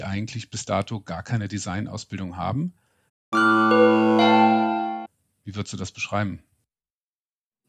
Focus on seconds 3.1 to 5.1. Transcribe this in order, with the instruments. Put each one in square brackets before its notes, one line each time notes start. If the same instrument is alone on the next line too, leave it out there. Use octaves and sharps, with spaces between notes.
[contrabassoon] A2 [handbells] D6 F6 F#6
[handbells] B4
F5 G5 A5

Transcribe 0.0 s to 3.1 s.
eigentlich bis dato gar keine Designausbildung haben?